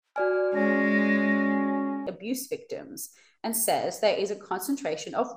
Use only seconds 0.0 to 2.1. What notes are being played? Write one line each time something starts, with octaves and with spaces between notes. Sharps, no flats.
F#4 D5 G#5 F6
G#3 C#4 A#6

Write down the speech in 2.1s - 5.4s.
abuse victims and says there is a concentration of